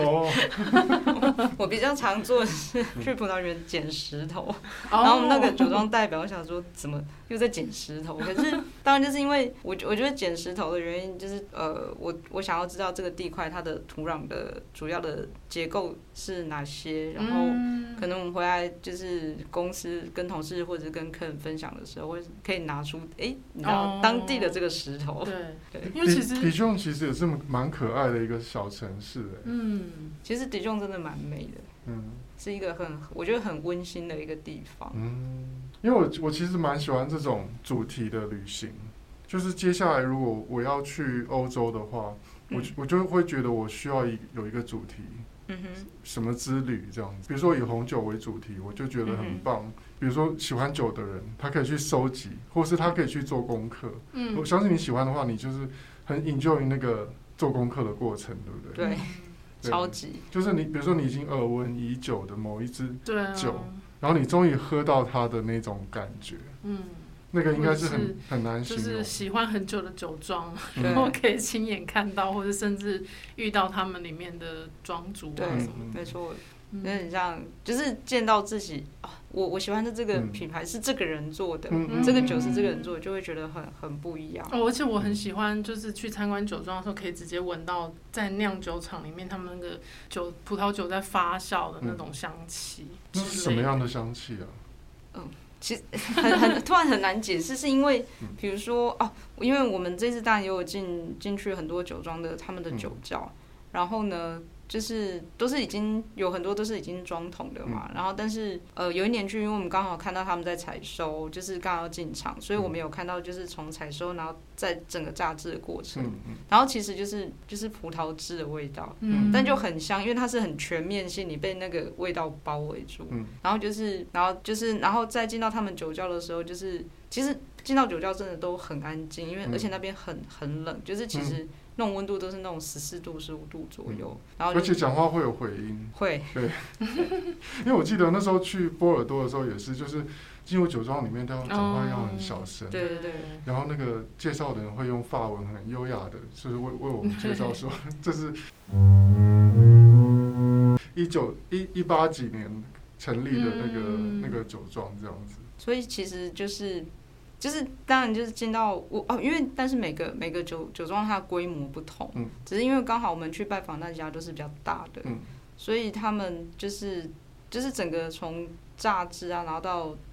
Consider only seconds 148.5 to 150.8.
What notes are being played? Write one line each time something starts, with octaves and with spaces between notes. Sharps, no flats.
G2
G#2
A#2
B2
B2